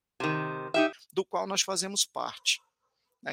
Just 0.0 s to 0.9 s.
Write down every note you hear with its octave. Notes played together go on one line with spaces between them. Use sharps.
C3 D#3
D#4 G4 E5